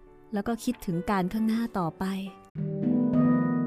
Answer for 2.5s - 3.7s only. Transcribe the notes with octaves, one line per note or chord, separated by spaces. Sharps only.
D#3 G3
A3 B3 D#4
D#3 F3 B3 D#5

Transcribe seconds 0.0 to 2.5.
แล้วก็คิดถึงการข้างหน้าต่อไป